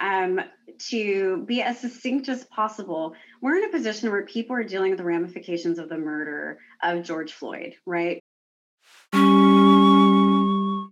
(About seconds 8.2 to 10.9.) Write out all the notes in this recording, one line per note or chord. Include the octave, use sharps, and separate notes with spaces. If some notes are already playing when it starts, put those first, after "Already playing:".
G3 C#4 C#6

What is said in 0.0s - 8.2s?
Um, to be as succinct as possible, we're in a position where people are dealing with the ramifications of the murder of George Floyd, right?